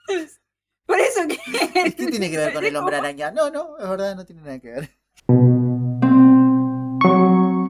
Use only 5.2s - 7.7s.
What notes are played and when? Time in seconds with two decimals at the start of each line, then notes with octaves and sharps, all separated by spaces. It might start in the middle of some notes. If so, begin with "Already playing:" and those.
5.29 B2
6.02 C4
7.01 F#3 C#6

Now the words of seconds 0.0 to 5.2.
Por eso que, ¿Qué tiene que ver con el hombre araña? No, no, es verdad, no tiene nada que ver.